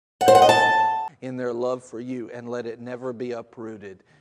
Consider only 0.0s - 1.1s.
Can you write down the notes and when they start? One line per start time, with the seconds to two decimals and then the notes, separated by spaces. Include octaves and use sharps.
0.21 F#5
0.28 C5
0.35 F#5
0.42 D#5
0.49 A5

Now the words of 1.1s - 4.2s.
in their love for you, and let it never be uprooted.